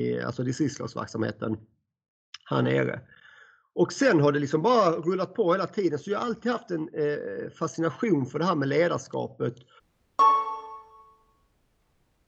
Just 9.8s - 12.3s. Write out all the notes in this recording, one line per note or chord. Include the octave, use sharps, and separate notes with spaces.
A4 C#6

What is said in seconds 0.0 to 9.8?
alltså distriktslagsverksamheten här nere. Och sen har det liksom bara rullat på hela tiden. Så jag har alltid haft en eh, fascination för det här med ledarskapet.